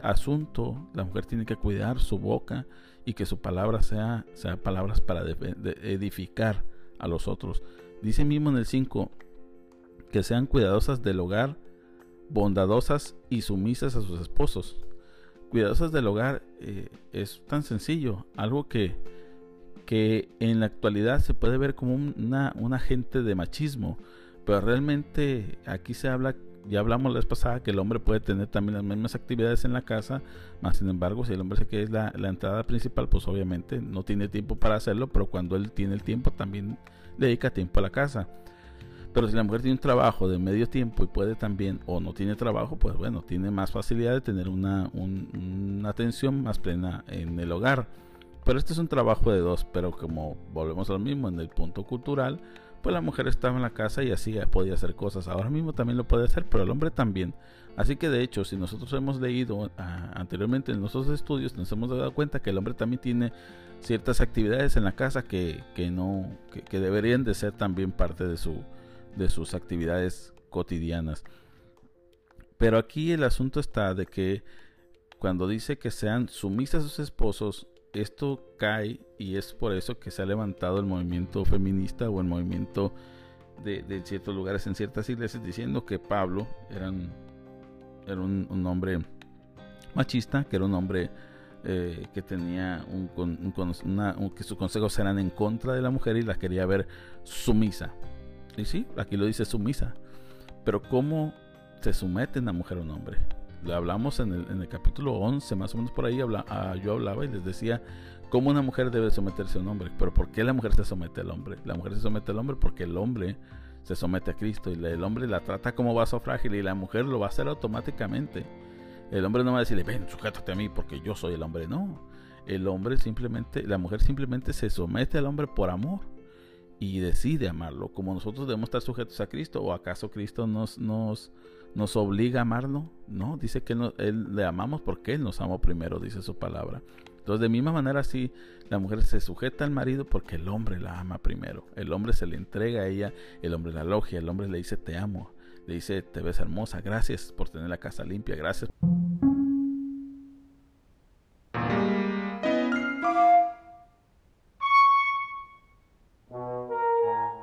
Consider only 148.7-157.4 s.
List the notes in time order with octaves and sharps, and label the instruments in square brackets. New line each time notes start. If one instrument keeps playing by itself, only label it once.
[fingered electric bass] F3
C#4
[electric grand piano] G1 E2 A#2
G3 G#3 A#3
[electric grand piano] B3 E4 D#5 [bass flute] C#4
[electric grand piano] F6 C7
[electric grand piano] E4 D6 [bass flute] F5
[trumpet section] C#6
[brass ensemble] B2
A#4
A2 G#5 A#5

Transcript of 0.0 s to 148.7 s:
asunto, la mujer tiene que cuidar su boca y que su palabra sea, sea palabras para edificar a los otros. Dice mismo en el 5 que sean cuidadosas del hogar, bondadosas y sumisas a sus esposos. Cuidadosas del hogar eh, es tan sencillo, algo que, que en la actualidad se puede ver como una, un agente de machismo, pero realmente aquí se habla ya hablamos la vez pasada que el hombre puede tener también las mismas actividades en la casa, más sin embargo, si el hombre se que es la, entrada principal, pues obviamente no tiene tiempo para hacerlo, pero cuando él tiene el tiempo también dedica tiempo a la casa. Pero si la mujer tiene un trabajo de medio tiempo y puede también, o no tiene trabajo, pues bueno, tiene más facilidad de tener una, una atención más plena en el hogar. Pero este es un trabajo de dos, pero como volvemos a lo mismo en el punto cultural, pues la mujer estaba en la casa y así podía hacer cosas. Ahora mismo también lo puede hacer, pero el hombre también. Así que de hecho, si nosotros hemos leído ah, anteriormente en nuestros estudios, nos hemos dado cuenta que el hombre también tiene ciertas actividades en la casa que, no, que, deberían de ser también parte de, su, de sus actividades cotidianas. Pero aquí el asunto está de que cuando dice que sean sumisas a sus esposos, esto cae y es por eso que se ha levantado el movimiento feminista o el movimiento de, ciertos lugares en ciertas iglesias diciendo que Pablo era un, hombre machista, que era un hombre eh, que tenía un, que sus consejos eran en contra de la mujer y la quería ver sumisa. Y sí, aquí lo dice sumisa. Pero ¿cómo se somete una mujer a un hombre? le hablamos en el, capítulo 11, más o menos por ahí ah, yo hablaba y les decía cómo una mujer debe someterse a un hombre. Pero ¿por qué la mujer se somete al hombre? La mujer se somete al hombre porque el hombre se somete a Cristo y el hombre la trata como vaso frágil y la mujer lo va a hacer automáticamente. El hombre no va a decirle, ven, sujétate a mí porque yo soy el hombre. No, el hombre simplemente, la mujer simplemente se somete al hombre por amor y decide amarlo, como nosotros debemos estar sujetos a Cristo, o acaso Cristo nos, nos, nos obliga a amarlo, no, dice que él le amamos porque Él nos amó primero, dice su palabra. Entonces, de misma manera, sí, la mujer se sujeta al marido porque el hombre la ama primero. El hombre se le entrega a ella, el hombre la alogia, el hombre le dice te amo, le dice te ves hermosa, gracias por tener la casa limpia, gracias